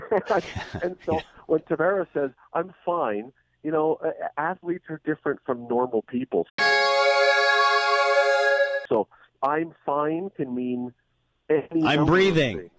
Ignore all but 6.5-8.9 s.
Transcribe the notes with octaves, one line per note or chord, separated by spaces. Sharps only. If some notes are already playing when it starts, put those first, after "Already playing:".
G#4 C#5 F5 G#5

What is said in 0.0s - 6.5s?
and so when Tavares says, "I'm fine," you know, athletes are different from normal people.